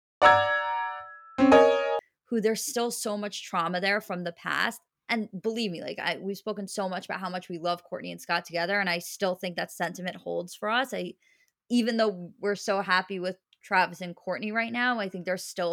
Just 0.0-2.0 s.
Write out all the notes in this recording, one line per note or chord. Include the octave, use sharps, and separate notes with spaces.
D5 F#5 A#5 E6 G#6
C4 C#4
A#4 C#5 D#5 G#5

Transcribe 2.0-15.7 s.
who there's still so much trauma there from the past and believe me, like I we've spoken so much about how much we love Kourtney and Scott together, and I still think that sentiment holds for us. I even though we're so happy with Travis and Kourtney right now, I think there's still